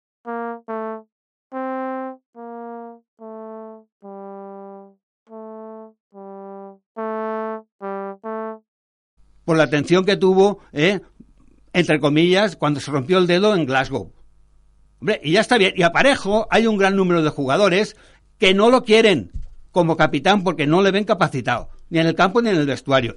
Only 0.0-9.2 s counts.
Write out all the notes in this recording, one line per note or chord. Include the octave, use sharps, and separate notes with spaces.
A#3
A3
C4
A#3
A3
G3
A3
G3
A3
G3
A3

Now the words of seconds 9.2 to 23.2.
por la atención que tuvo, ¿eh? entre comillas, cuando se rompió el dedo en Glasgow. Hombre, y ya está bien. Y a Parejo hay un gran número de jugadores que no lo quieren como capitán porque no le ven capacitado, ni en el campo ni en el vestuario,